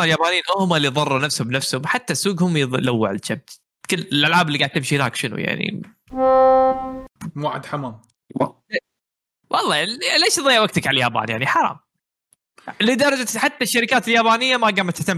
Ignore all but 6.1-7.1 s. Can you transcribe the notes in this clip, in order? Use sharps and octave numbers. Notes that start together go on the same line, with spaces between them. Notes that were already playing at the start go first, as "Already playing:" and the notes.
C4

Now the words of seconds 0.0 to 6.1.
اليابانيين هم اللي ضروا نفسهم بنفسهم حتى سوقهم يلوع الكبت كل الألعاب اللي قاعد تمشي هناك شنو يعني؟